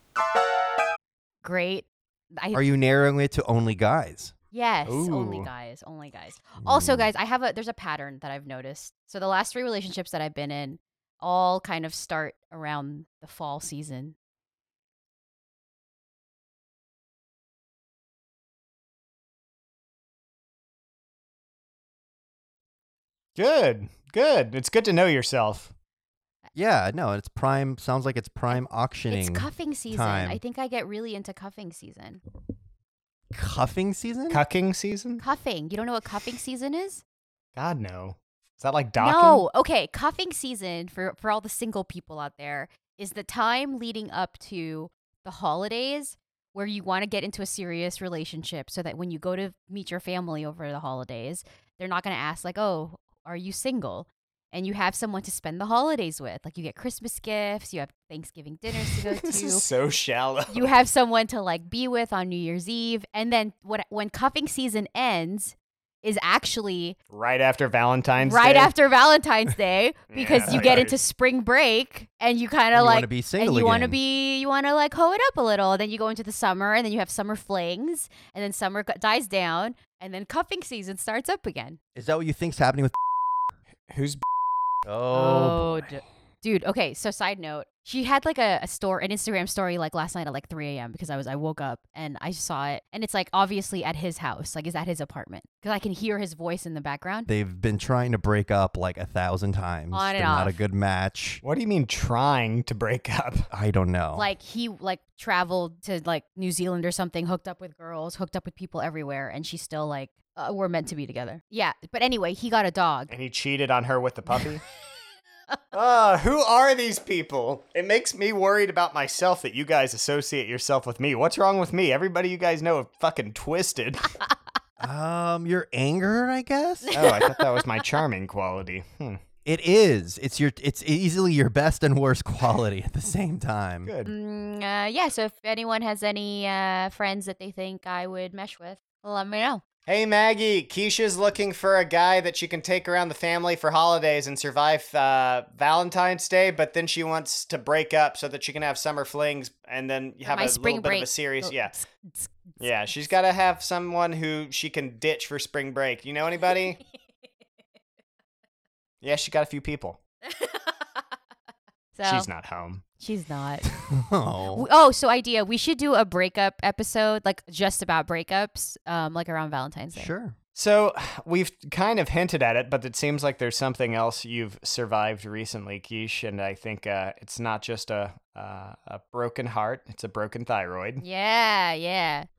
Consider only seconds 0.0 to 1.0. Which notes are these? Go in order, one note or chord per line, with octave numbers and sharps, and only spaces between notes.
E5 A5 C6 D6 E6 F#6
A#4 C#5 F5 F#5 A5 E6
E5 G#5 D#6 G6 D7 D#7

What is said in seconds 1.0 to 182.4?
great. I Are you narrowing it to only guys? Yes, only guys, only guys. Also, Mm. guys, I have a there's a pattern that I've noticed. So the last three relationships that I've been in all kind of start around the fall season. Good, good. It's good to know yourself. Yeah, no, it's prime. Sounds like it's prime auctioning. It's cuffing season. time. I think I get really into cuffing season. cuffing season. Cucking season? Cuffing. You don't know what cuffing season is? God, no. Is that like docking? No. Okay, cuffing season for for all the single people out there is the time leading up to the holidays where you want to get into a serious relationship so that when you go to meet your family over the holidays, they're not going to ask like, "Oh, are you single?" And you have someone to spend the holidays with. Like you get Christmas gifts, you have Thanksgiving dinners to go to. this to is so shallow. you have someone to like be with on New Year's Eve, and then when when cuffing season ends, is actually Right after Valentine's Day. right Day. after Valentine's Day because Yeah, you get right. into spring break and you kind And of you like want to be single and you want to be you want to like hoe it up a little then you go into the summer and then you have summer flings and then summer dies down and then cuffing season starts up again Is that what you think's happening with? Who's Oh, boy. d- dude okay so side note she had like a, a store an instagram story like last night at like 3 a.m because i was i woke up and i saw it and it's like obviously at his house like is at his apartment because i can hear his voice in the background they've been trying to break up like a thousand times. On and They're not a good match. What do you mean trying to break up? I don't know. like he like traveled to like New Zealand or something, hooked up with girls, hooked up with people everywhere, and she's still like, uh, we're meant to be together. Yeah, but anyway, he got a dog. And he cheated on her with the puppy? Ah, who are these people? It makes me worried about myself that you guys associate yourself with me. What's wrong with me? Everybody you guys know are fucking twisted. um, your anger, I guess. oh, I thought that was my charming quality. Hmm, It is. It's your. It's easily your best and worst quality at the same time. good. Mm, uh, yeah, so if anyone has any uh, friends that they think I would mesh with, let me know. Hey Maggie, Kisha's looking for a guy that she can take around the family for holidays and survive uh, Valentine's Day, but then she wants to break up so that she can have summer flings and then have My a little bit of a series. Oh, Yeah, yeah, she's got to have someone who she can ditch for spring break. You know anybody? yeah, she got a few people. so She's not home. She's not. Oh. Oh, so idea. We should do a breakup episode, like just about breakups, um, like around Valentine's Day. Sure. So we've kind of hinted at it, but it seems like there's something else you've survived recently, Quiche, and I think uh, it's not just a uh, a broken heart; it's a broken thyroid. Yeah, yeah.